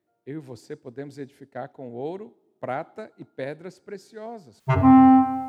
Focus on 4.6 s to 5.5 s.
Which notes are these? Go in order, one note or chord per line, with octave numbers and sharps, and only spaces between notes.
C3
F#2
C4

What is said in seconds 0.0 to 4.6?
eu e você podemos edificar com ouro, prata e pedras preciosas.